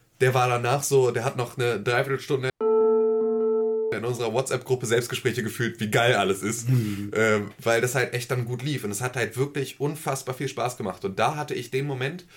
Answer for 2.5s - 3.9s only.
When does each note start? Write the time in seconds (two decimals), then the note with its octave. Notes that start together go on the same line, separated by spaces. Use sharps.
2.61 A#3 A4
2.81 A#3
3.00 A4
3.21 A#3
3.40 A4
3.61 A4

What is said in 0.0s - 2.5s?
der war danach so, der hat noch eine Dreiviertelstunde